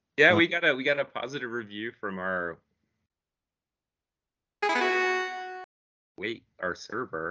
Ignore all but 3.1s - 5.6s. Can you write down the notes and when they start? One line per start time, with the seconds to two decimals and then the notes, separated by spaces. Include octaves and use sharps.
4.63 G#4
4.69 E4
4.75 B3
4.81 F#4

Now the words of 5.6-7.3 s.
wait our server.